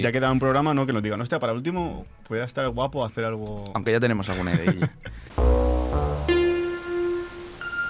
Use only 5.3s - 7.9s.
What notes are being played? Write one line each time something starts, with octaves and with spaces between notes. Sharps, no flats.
B1
D2
F4
F6